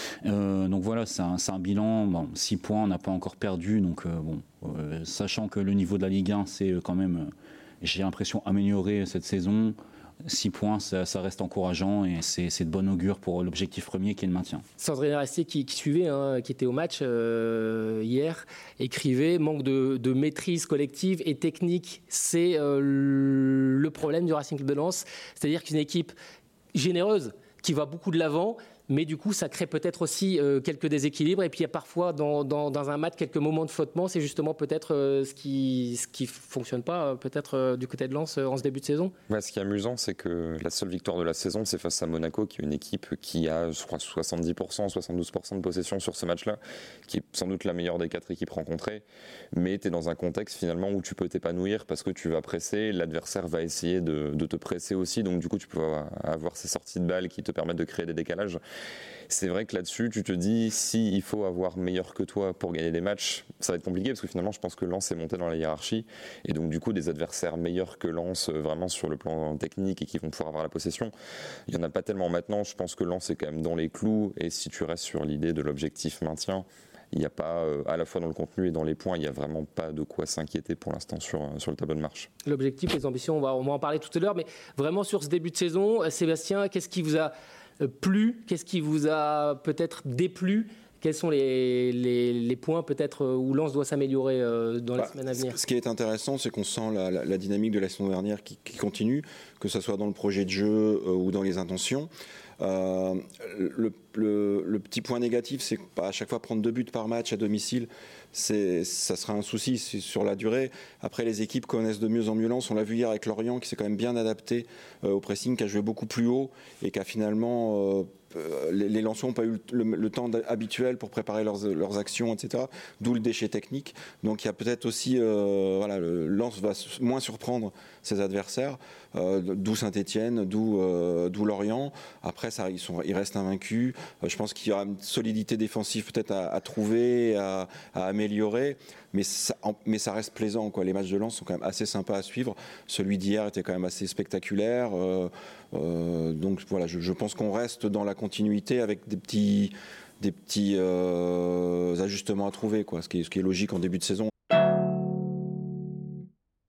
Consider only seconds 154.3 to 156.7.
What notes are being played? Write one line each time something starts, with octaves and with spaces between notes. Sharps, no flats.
D2 A#2 F#3 E5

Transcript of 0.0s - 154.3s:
donc voilà, c'est un, un, bilan, six points, on n'a pas encore perdu, donc bon, sachant que le niveau de la Ligue 1 c'est quand même, j'ai l'impression, amélioré cette saison. 6 points, ça, reste encourageant et c'est de bon augure pour l'objectif premier qui est le maintien. Sandrine Restier qui, suivait, hein, qui était au match euh, hier, écrivait manque de, maîtrise collective et technique, c'est euh, le problème du Racing Club de Lens. C'est-à-dire qu'une équipe généreuse qui va beaucoup de l'avant, mais du coup, ça crée peut-être aussi euh, quelques déséquilibres. Et puis, il y a parfois dans, un match quelques moments de flottement. C'est justement peut-être euh, ce qui ce fonctionne pas, euh, peut-être du côté de Lens en ce début de saison. ce qui est amusant, c'est que la seule victoire de la saison, c'est face à Monaco, qui est une équipe qui a, je crois, 70%, 72% de possession sur ce match-là, qui est sans doute la meilleure des quatre équipes rencontrées. Mais tu es dans un contexte finalement où tu peux t'épanouir parce que tu vas presser, l'adversaire va essayer de, de te presser aussi. Donc, du coup, tu peux avoir ces sorties de balles qui te permettent de créer des décalages. C'est vrai que là-dessus, tu te dis, si il faut avoir meilleur que toi pour gagner des matchs, ça va être compliqué parce que finalement, je pense que Lens est monté dans la hiérarchie et donc du coup, des adversaires meilleurs que Lens euh, vraiment sur le plan technique et qui vont pouvoir avoir la possession, il y en a pas tellement maintenant. Je pense que Lens est quand même dans les clous et si tu restes sur l'idée de l'objectif maintien, il n'y a pas, euh, à la fois dans le contenu et dans les points, il n'y a vraiment pas de quoi s'inquiéter pour l'instant sur, euh, le tableau de marche. L'objectif, les ambitions, on va, en parler tout à l'heure, mais vraiment sur ce début de saison, Sébastien, qu'est-ce qui vous a plu Qu'est-ce qui vous a peut-être déplu? Quels sont les, les, points peut-être euh, où Lens doit s'améliorer euh, dans les bah, semaines à venir? Ce qui est intéressant, c'est qu'on sent la, la, dynamique de la saison dernière qui, qui, continue, que ce soit dans le projet de jeu ou dans les intentions. Euh, le, petit point négatif, c'est qu'à chaque fois prendre deux buts par match à domicile, ça sera un souci sur la durée. Après, les équipes connaissent de mieux en mieux Lens. On l'a vu hier avec Lorient, qui s'est quand même bien adapté euh, au pressing, qui a joué beaucoup plus haut et qui a finalement euh, les, les n'ont pas eu le, temps habituel pour préparer leurs, actions, etc. D'où le déchet technique. Donc il y a peut-être aussi, euh, voilà, le Lens va moins surprendre ses adversaires, euh, d'où Saint-Etienne, d'où Lorient. Après, ça, ils, sont, ils restent invaincus. je pense qu'il y aura une solidité défensive peut-être à, trouver, à, améliorer, mais ça, reste plaisant. Quoi. Les matchs de Lens sont quand même assez sympas à suivre. Celui d'hier était quand même assez spectaculaire. donc voilà, je, je pense qu'on reste dans la continuité avec des petits des petits euh, ajustements à trouver, quoi. Ce qui, est, ce qui est logique en début de saison.